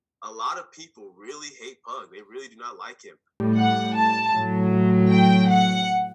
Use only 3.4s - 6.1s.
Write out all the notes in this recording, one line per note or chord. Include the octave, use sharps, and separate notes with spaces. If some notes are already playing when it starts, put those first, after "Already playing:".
Already playing: A2 G3
F#5
A5
A2 F#3
G5
F#5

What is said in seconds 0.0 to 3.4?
a lot of people really hate Pug. They really do not like him.